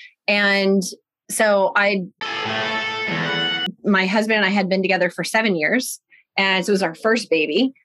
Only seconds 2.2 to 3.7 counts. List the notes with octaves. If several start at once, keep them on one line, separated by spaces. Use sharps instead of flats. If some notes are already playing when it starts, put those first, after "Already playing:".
A4 G#5
A2 A3
A4
E2 G#2
F#5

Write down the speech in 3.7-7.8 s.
my husband and I had been together for seven years. And so it was our first baby.